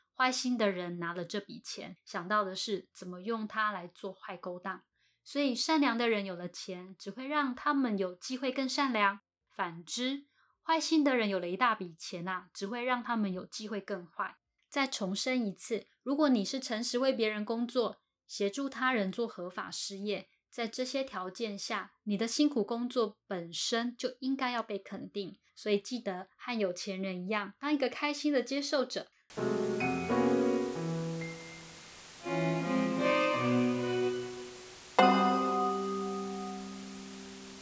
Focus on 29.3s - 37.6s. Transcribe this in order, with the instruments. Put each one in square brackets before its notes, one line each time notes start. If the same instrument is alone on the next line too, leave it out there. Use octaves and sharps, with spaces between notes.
[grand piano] C3 F#3 G#3 A3
F2 C3 F#5 C#7 D#7
A#3 B3 C#4 F#4 G#4
E3
C7
[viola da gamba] E3 C#4 F4
F3 G#3 C4
D#4 C5 D5
B2 B3
F#4 B4
[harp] G3 C4 [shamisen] F#4 C5 [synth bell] F#5 D#6